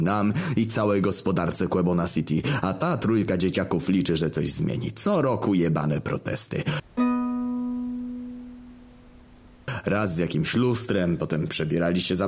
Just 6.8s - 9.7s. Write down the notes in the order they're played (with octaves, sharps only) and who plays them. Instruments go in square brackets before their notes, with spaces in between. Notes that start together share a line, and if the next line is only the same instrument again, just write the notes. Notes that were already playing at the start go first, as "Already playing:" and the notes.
[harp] B3 B4 D#5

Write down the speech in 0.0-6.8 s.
nam i całej gospodarce Quebona City, a ta trójka dzieciaków liczy, że coś zmieni. Co roku jebane protesty.